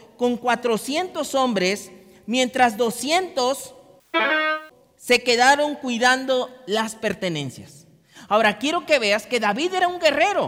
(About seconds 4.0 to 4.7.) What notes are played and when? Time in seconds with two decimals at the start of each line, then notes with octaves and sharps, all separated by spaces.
4.14 E4
4.19 A3
4.24 C#4
4.30 D#4